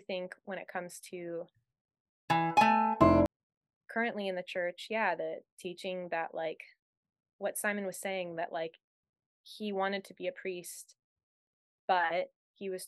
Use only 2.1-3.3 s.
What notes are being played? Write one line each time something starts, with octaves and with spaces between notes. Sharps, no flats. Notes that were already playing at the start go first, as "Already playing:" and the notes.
E3
A3 G#5
F1 D4 E4 C6